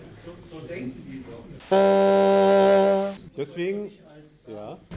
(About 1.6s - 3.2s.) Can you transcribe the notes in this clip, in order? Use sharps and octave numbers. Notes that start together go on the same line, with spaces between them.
G3